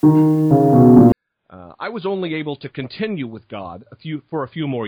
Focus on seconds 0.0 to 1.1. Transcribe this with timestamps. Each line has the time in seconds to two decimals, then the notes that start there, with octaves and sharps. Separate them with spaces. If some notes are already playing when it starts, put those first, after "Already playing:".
0.03 D#3
0.50 C#3
0.73 B2
0.97 A#2